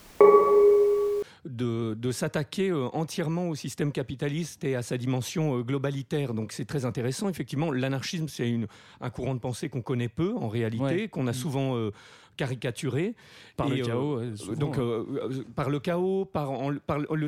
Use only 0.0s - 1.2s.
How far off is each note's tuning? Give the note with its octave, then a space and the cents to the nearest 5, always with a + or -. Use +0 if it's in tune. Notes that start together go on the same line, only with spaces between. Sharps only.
G#4 -25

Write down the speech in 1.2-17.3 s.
de, de s'attaquer euh, entièrement au système capitaliste et à sa dimension euh, globalitaire. Donc c'est très intéressant. Effectivement, l'anarchisme, c'est un courant de pensée qu'on connaît peu en réalité, Ouais. qu'on a souvent euh, caricaturé. Par le Et, chaos, souvent, donc, euh, euh, par le chaos, par, en- par le